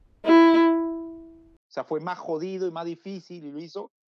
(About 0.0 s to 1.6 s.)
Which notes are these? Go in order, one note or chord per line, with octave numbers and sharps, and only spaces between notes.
E4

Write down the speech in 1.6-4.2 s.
O sea, fue más jodido y más difícil y lo hizo.